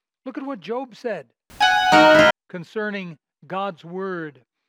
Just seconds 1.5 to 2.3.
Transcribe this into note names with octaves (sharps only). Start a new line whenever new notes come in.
F#5 G#5
D#4 F#4 A#4
E4 F4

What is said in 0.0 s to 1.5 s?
Look at what Job said